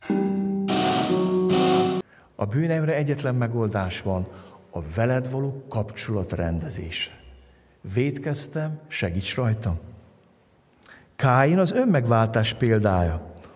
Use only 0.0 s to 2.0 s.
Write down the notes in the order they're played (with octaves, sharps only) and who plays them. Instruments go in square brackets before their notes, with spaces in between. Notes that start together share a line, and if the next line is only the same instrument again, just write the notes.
[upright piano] G3
[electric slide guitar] C3 D#3 A3 D#4 F#4
[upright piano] F#3
[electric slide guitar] G2 D#3 F#3 C4 F#4